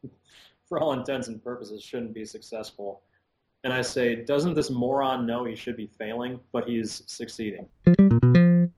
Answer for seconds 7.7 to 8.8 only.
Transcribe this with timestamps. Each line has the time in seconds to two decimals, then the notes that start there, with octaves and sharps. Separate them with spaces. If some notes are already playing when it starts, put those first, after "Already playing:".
7.87 F3
7.99 G3
8.11 A#2
8.23 B2
8.35 F3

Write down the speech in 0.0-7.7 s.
for all intents and purposes, shouldn't be successful. And I say, doesn't this moron know he should be failing, but he's succeeding?